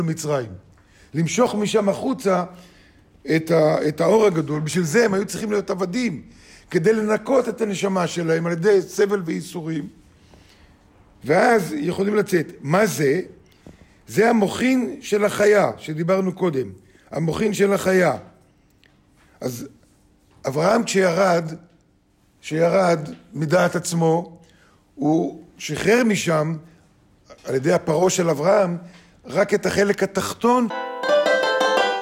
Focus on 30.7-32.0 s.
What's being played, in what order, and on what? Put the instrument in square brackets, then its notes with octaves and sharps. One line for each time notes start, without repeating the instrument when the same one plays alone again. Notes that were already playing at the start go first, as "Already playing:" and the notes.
Already playing: [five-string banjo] A3 C4 E4 B4
C5
B4 D5
C5 E5
A4 C5
A4 C5
G4 B4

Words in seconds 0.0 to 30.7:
למצרים. למשוך משם החוצה את, ה, את האור הגדול, בשביל זה הם היו צריכים להיות עבדים, כדי לנקות את הנשמה שלהם על ידי סבל וייסורים. ואז יכולים לצאת. מה זה? זה המוחין של החיה, שדיברנו קודם. המוחין של החיה. אז אברהם כשירד, כשירד מדעת עצמו, הוא שחרר משם, על ידי הפרעה של אברהם, רק את החלק התחתון